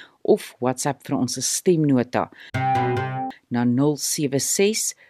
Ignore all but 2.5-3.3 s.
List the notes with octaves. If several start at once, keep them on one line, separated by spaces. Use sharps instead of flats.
C3
B2
C3